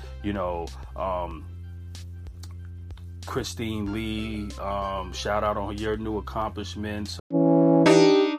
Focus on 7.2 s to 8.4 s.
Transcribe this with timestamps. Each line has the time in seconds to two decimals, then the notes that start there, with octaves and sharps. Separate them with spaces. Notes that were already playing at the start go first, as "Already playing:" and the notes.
7.32 E3 C#4
7.86 D4 D#4 G4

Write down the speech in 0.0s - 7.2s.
you know, um, Christine Lee, um, shout out on your new accomplishments.